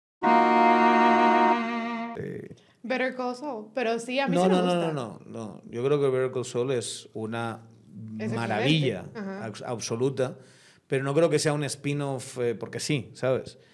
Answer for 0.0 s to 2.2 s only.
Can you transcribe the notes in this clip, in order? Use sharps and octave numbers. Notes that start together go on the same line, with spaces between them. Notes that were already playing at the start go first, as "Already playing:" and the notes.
A#3 D#4 F4 F#4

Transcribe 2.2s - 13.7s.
eh, Better Call Saul. Pero sí, a mí no, sí me no, no, gusta. no, no, no. Yo creo que Better Call Saul es una Es maravilla absoluta, pero no creo que sea un spin-off eh, porque sí, ¿sabes?